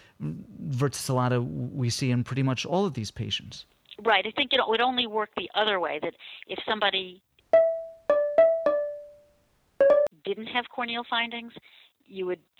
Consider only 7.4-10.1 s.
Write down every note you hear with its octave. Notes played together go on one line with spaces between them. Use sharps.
E5
D5
E5
D5
C#5
D5